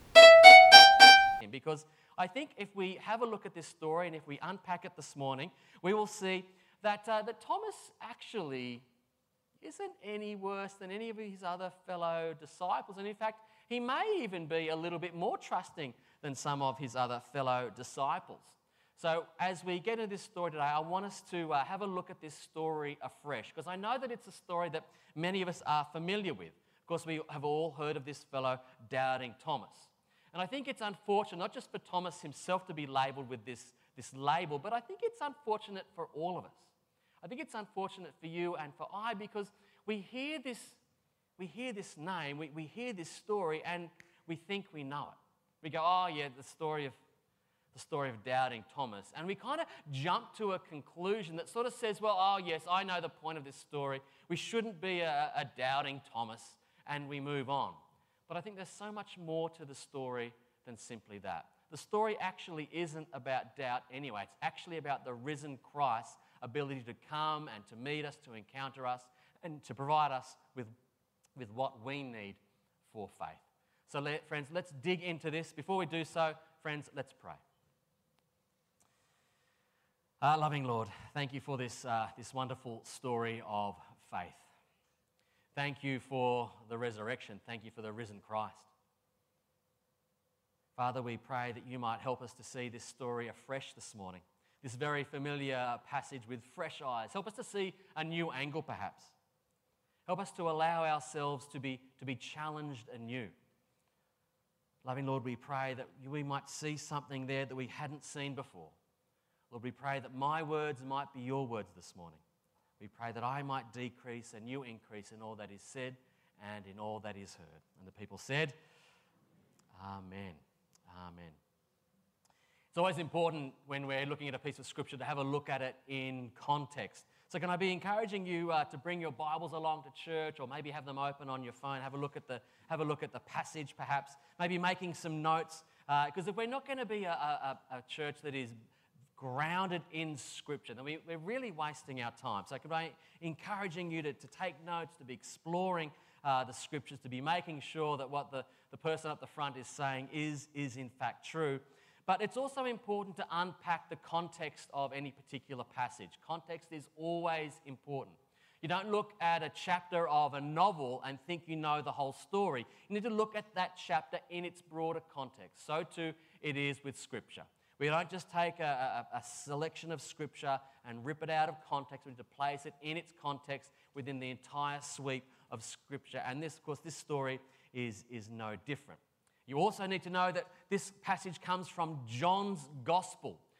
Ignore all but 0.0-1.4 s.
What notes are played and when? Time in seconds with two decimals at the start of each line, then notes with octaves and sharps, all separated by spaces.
0.16 E5
0.44 F#5
0.72 G5
1.00 G5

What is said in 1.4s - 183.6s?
him. Because I think if we have a look at this story and if we unpack it this morning, we will see that, uh, that Thomas actually isn't any worse than any of his other fellow disciples. And in fact, he may even be a little bit more trusting than some of his other fellow disciples. So, as we get into this story today, I want us to uh, have a look at this story afresh because I know that it's a story that many of us are familiar with. Of course, we have all heard of this fellow, Doubting Thomas. And I think it's unfortunate, not just for Thomas himself to be labeled with this, this label, but I think it's unfortunate for all of us. I think it's unfortunate for you and for I because we hear this, we hear this name, we, we hear this story, and we think we know it. We go, oh, yeah, the story of the story of doubting Thomas. And we kind of jump to a conclusion that sort of says, well, oh, yes, I know the point of this story. We shouldn't be a, a doubting Thomas, and we move on. But I think there's so much more to the story than simply that. The story actually isn't about doubt anyway, it's actually about the risen Christ's ability to come and to meet us, to encounter us, and to provide us with, with what we need for faith. So, let, friends, let's dig into this. Before we do so, friends, let's pray. Uh, loving Lord, thank you for this, uh, this wonderful story of faith. Thank you for the resurrection. Thank you for the risen Christ. Father, we pray that you might help us to see this story afresh this morning, this very familiar passage with fresh eyes. Help us to see a new angle, perhaps. Help us to allow ourselves to be, to be challenged anew. Loving Lord, we pray that we might see something there that we hadn't seen before. Lord, we pray that my words might be your words this morning. We pray that I might decrease and you increase in all that is said and in all that is heard. And the people said, Amen. Amen. It's always important when we're looking at a piece of scripture to have a look at it in context. So, can I be encouraging you uh, to bring your Bibles along to church, or maybe have them open on your phone? Have a look at the have a look at the passage, perhaps. Maybe making some notes, because uh, if we're not going to be a, a, a church that is grounded in Scripture, then we, are really wasting our time. So, could I encouraging you to, to take notes, to be exploring uh, the Scriptures, to be making sure that what the, the person up the front is saying is, is in fact true. But it's also important to unpack the context of any particular passage. Context is always important. You don't look at a chapter of a novel and think you know the whole story. You need to look at that chapter in its broader context. So, too, it is with Scripture. We don't just take a, a, a, selection of scripture and rip it out of context. We need to place it in its context within the entire sweep of scripture. And this, of course, this story is, is no different. You also need to know that this passage comes from John's gospel.